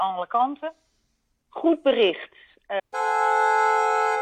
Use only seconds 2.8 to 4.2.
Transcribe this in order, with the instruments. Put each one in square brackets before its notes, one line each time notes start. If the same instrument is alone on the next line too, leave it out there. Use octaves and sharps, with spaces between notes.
[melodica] A4 C5 F#5 G#5